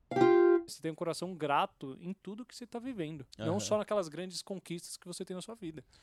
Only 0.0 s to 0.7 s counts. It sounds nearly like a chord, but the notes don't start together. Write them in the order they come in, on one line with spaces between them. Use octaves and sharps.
F5 G4 F4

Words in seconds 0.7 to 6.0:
Você tem um coração grato em tudo que você está vivendo. Não Aham. só naquelas grandes conquistas que você tem na sua vida.